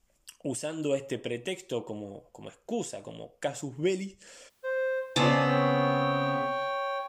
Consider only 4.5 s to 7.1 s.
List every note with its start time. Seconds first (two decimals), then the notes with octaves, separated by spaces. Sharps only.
4.63 C5
5.16 C#3 B3 C4 D5 G#5 A5
5.48 C#5 G5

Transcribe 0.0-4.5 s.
usando este pretexto como, como excusa, como casus belli,